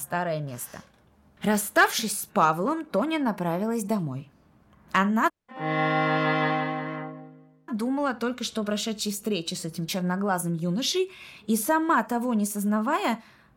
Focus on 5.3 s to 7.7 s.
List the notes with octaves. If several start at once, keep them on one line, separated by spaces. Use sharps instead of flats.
D#3 C4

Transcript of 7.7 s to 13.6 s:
думала только что о прошедшей встрече с этим черноглазым юношей и сама того не сознавая,